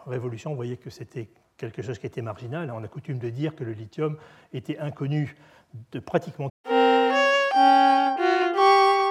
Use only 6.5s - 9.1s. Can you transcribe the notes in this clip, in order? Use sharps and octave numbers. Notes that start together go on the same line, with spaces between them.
C4 A#4
C#5
C#4 G5
F4 F#4
G4 C#6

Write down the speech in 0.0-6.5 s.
révolution, vous voyez que c'était quelque chose qui était marginal. On a coutume de dire que le lithium était inconnu de pratiquement